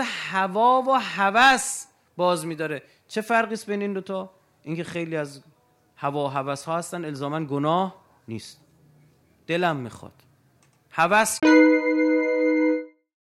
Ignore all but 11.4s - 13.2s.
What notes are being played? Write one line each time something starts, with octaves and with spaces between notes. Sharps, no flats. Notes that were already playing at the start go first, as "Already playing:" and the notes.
D#4 B4 C7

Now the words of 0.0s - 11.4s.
هوا و هوس باز میداره. چه فرقی است بین این دوتا؟ اینکه خیلی از هوا و هوس ها هستن الزاما گناه نیست. دلم می‌خواد. هوس